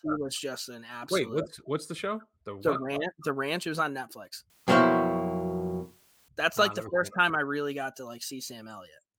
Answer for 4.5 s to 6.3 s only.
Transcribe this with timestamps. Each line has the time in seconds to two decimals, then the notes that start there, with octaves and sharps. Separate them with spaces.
4.68 F2 B2 F#3 A#3 E4 C5